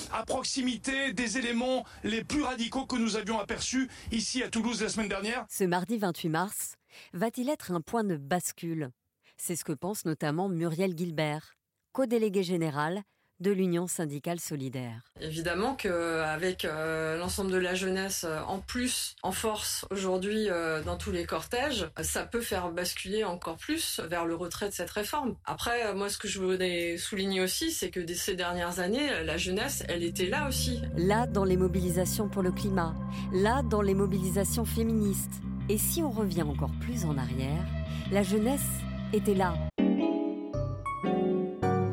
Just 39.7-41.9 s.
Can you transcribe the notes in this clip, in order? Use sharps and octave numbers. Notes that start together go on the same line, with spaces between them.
G3 A#3 C#4 D#4 G4
D4 E4 G#4
G1 C3 D5
C#6
E3 F#3 G#3 C4 D4 F#4
G#2 C#3 F#3 A#4 F#5 D6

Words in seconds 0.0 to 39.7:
à proximité des éléments les plus radicaux que nous avions aperçus ici à Toulouse la semaine dernière. Ce mardi 28 mars, va-t-il être un point de bascule? C'est ce que pense notamment Muriel Gilbert, co-déléguée générale de l'Union syndicale solidaire. Évidemment qu'avec euh, l'ensemble de la jeunesse euh, en plus, en force aujourd'hui euh, dans tous les cortèges, ça peut faire basculer encore plus vers le retrait de cette réforme. Après, euh, moi ce que je voudrais souligner aussi, c'est que dès ces dernières années, la jeunesse, elle était là aussi. Là dans les mobilisations pour le climat, là dans les mobilisations féministes. Et si on revient encore plus en arrière, la jeunesse était là,